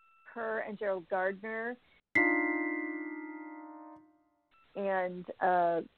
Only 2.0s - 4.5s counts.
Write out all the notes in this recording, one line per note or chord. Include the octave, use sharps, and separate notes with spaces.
D4 D#4 F4 B6 C7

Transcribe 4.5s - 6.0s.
and uh,